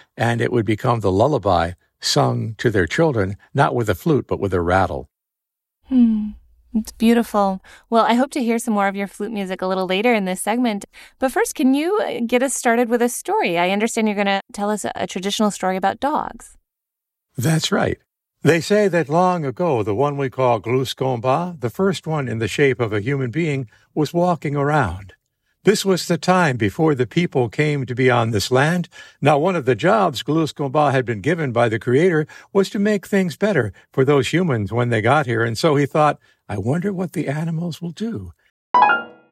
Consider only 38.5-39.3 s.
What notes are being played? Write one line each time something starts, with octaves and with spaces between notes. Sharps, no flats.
B5
G#5
F6